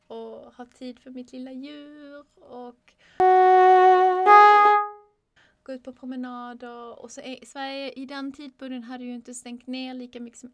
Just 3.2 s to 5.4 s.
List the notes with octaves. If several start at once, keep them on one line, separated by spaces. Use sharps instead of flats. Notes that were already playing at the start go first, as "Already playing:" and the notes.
Already playing: F#4
G#4